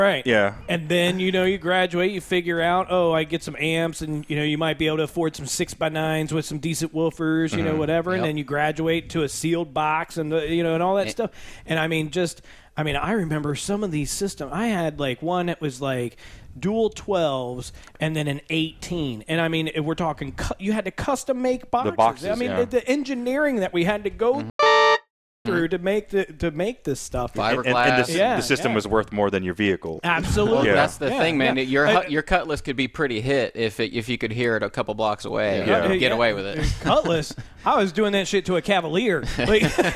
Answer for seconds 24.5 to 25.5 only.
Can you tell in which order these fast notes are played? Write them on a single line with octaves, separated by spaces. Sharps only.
D5 A4 A#5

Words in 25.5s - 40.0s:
through to make the to make this stuff And, and the, Fiberglass. Yeah, the system yeah. was worth more than your vehicle. absolutely Yeah. That's the Yeah, thing, man. yeah. Your I- your cutlass could be pretty hit if it, if you could hear it a couple blocks away. Yeah. and get yeah. away with it. Cutlass. I was doing that shit to a Cavalier. Like,